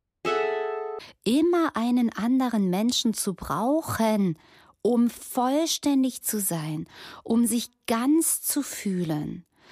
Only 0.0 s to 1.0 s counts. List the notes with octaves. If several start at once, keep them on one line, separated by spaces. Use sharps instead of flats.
G#4 A4 E5 F#5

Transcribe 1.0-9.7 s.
immer einen anderen Menschen zu brauchen, um vollständig zu sein, um sich ganz zu fühlen.